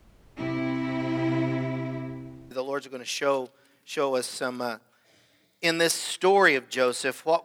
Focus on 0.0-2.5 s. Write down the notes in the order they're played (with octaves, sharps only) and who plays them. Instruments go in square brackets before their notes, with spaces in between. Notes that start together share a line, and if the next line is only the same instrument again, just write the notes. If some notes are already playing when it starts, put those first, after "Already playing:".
[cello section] C3 E4